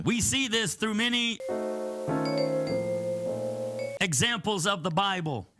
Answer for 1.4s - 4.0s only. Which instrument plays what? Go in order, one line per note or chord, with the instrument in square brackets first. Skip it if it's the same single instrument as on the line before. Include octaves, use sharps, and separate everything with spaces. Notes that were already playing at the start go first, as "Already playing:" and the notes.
Already playing: [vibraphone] C5
[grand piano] A3 D#4 F#4
D#3 A3 C#4 F4 A4
[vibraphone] C#5
C5
[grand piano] A2 F3 A#3 [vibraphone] C5
[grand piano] A#2 A3 D#4
[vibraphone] C#5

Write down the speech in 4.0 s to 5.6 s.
examples of the Bible,